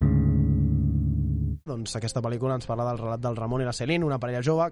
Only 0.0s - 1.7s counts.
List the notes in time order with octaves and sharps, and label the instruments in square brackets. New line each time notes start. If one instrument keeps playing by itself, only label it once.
[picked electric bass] D2 G#2 C#3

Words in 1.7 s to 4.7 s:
Doncs aquesta pel·lícula ens parla del relat del Ramon i la Celine, una parella jove